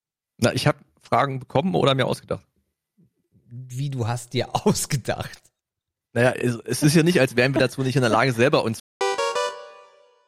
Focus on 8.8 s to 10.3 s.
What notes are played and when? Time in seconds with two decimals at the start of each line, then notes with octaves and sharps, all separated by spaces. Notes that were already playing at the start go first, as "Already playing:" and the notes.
9.01 G4 B4
9.18 A#4 C#5
9.35 B4 D5